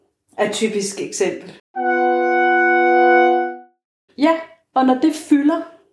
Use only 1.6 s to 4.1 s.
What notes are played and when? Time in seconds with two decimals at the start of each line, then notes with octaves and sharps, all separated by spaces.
1.77 B3 F4 F#5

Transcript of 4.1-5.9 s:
Ja, og når det fylder